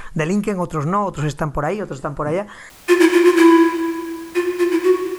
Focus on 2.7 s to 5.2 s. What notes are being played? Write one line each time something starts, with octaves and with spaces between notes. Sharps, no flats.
F4
E4
F4
F4
E4
F4
F4
E4
F#4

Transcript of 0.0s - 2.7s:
delinquen, otros no, otros están por ahí, otros están por allá.